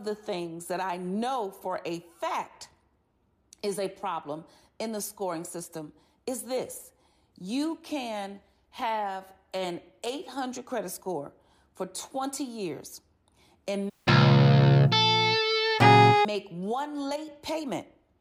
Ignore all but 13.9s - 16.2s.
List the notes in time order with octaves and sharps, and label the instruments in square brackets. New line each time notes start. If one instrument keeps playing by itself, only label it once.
[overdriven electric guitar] C#2 [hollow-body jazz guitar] A#2 F3 F4
[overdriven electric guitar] A4
[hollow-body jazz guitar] A#2 C#3 F#3 [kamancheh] G#4